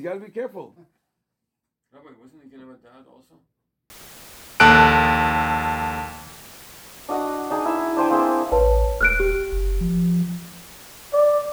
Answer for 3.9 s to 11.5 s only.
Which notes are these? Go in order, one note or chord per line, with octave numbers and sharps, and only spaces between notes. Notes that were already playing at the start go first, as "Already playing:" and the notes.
A#1 D#2 A4 A5 F#6 D7
D4 F#4 D#5 F#5
D4 D#4 G#4 G#5
E4 E5
D4 C5 G5 G#5
A#3 C4 G#4 E5
A1 B4 C#5 A5
D#1 F6 F#6 D7
G4
F#1
F3
D5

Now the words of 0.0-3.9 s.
gotta be careful. Rabbi, wasn't he gonna have dad also?